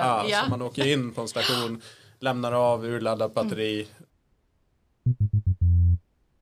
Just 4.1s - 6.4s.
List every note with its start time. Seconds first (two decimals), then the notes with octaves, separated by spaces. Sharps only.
5.06 B2
5.20 G#2
5.33 G#2
5.47 F#2
5.61 F2